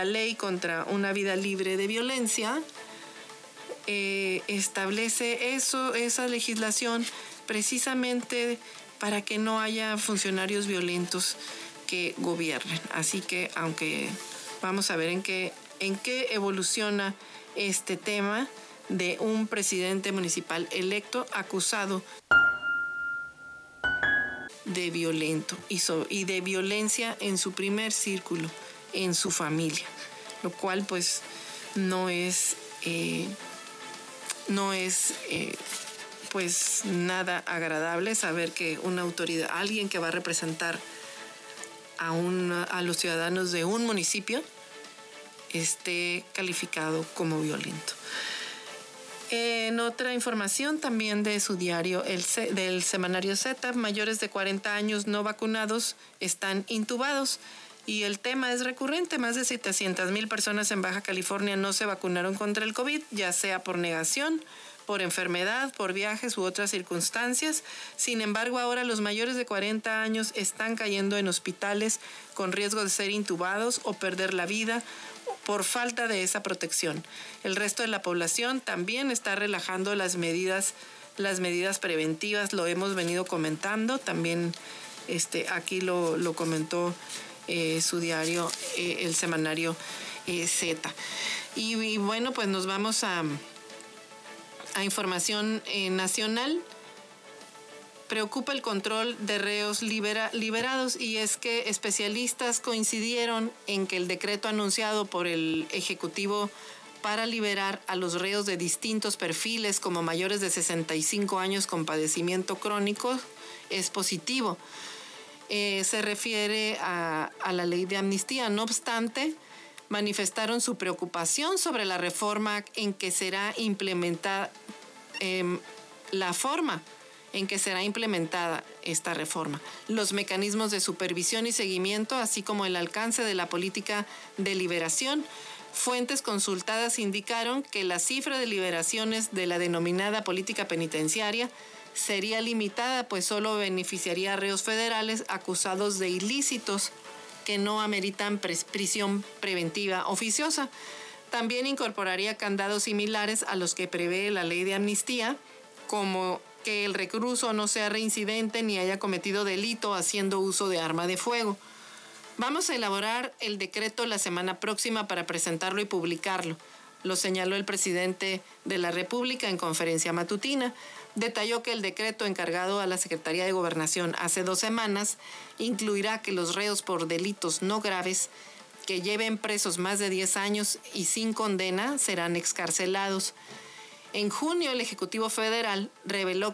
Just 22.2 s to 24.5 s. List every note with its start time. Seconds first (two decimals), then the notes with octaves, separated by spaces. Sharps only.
22.31 F6
23.84 F#6
24.03 G#6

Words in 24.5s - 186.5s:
de violento y, y de violencia en su primer círculo, en su familia, lo cual pues no es, eh, no es eh, pues nada agradable saber que una autoridad, alguien que va a representar a, a los ciudadanos de un municipio, esté calificado como violento. En otra información también de su diario, el del semanario Z, mayores de 40 años no vacunados están intubados. Y el tema es recurrente. Más de 700 mil personas en Baja California no se vacunaron contra el COVID, ya sea por negación, por enfermedad, por viajes u otras circunstancias. Sin embargo, ahora los mayores de 40 años están cayendo en hospitales con riesgo de ser intubados o perder la vida por falta de esa protección. El resto de la población también está relajando las medidas, las medidas preventivas, lo hemos venido comentando, también este, aquí lo, lo comentó eh, su diario, eh, el semanario eh, Z. Y, bueno, pues nos vamos a, a información nacional. Preocupa el control de reos liberados y es que especialistas coincidieron en que el decreto anunciado por el Ejecutivo para liberar a los reos de distintos perfiles como mayores de 65 años con padecimiento crónico es positivo. Eh, se refiere a, la ley de amnistía. No obstante, manifestaron su preocupación sobre la reforma en que será implementada, em, la forma en que será implementada esta reforma, los mecanismos de supervisión y seguimiento, así como el alcance de la política de liberación. Fuentes consultadas indicaron que la cifra de liberaciones de la denominada política penitenciaria sería limitada, pues solo beneficiaría a reos federales acusados de ilícitos que no ameritan prisión preventiva oficiosa. También incorporaría candados similares a los que prevé la ley de amnistía, como que el recluso no sea reincidente ni haya cometido delito haciendo uso de arma de fuego. Vamos a elaborar el decreto la semana próxima para presentarlo y publicarlo lo señaló el presidente de la República en conferencia matutina. Detalló que el decreto encargado a la Secretaría de Gobernación hace dos semanas incluirá que los reos por delitos no graves que lleven presos más de 10 años y sin condena serán excarcelados. En junio, el Ejecutivo Federal reveló